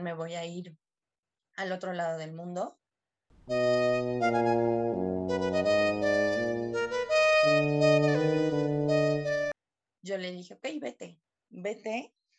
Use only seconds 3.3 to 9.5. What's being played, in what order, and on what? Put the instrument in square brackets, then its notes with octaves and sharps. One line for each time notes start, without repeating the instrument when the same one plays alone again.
[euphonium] B2 [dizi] D#5
[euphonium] A#2 [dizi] F5
[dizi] G#5
G#5
[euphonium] F#2
[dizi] B4
B4
D#5
[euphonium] G#2 [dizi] D#5
[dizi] D5
[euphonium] A#2
[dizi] A#4
B4
D#5
[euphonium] D3
[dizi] D#5
D#5
D5
[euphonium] D#3 [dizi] B4
[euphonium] D3
[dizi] D#5
D5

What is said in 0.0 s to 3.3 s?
me voy a ir al otro lado del mundo,